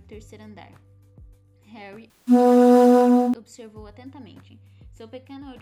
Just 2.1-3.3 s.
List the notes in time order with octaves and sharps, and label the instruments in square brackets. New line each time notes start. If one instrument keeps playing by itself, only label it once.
[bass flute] B3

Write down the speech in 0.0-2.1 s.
do terceiro andar. Harry